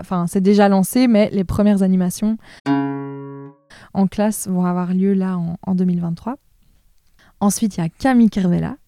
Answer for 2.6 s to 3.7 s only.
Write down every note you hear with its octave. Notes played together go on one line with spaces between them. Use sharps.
C#3